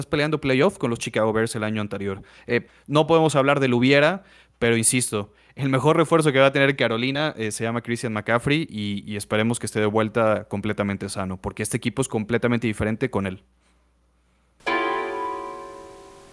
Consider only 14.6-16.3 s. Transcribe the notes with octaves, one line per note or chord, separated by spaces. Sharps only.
B3 E4 F4 G4 A4 C#5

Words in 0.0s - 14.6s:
peleando playoff con los Chicago Bears el año anterior. Eh, no podemos hablar del hubiera, pero insisto, el mejor refuerzo que va a tener Carolina eh, se llama Christian McCaffrey y, esperemos que esté de vuelta completamente sano, porque este equipo es completamente diferente con él.